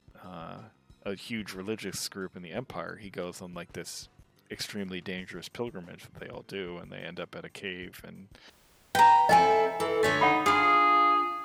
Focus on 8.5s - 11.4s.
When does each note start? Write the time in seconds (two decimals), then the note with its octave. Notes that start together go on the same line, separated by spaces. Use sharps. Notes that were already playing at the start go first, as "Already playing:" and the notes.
8.95 B4 G5 A#5
9.29 C4 E4 A4 D#5 G#5
9.80 E3 A4
10.03 D3 A3 C#5 G#5
10.21 D#4 F#5 B5
10.46 D4 F4 G#4 F5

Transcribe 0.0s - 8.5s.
uh, a huge religious group in the empire, he goes on like this extremely dangerous pilgrimage that they all do, and they end up at a cave, and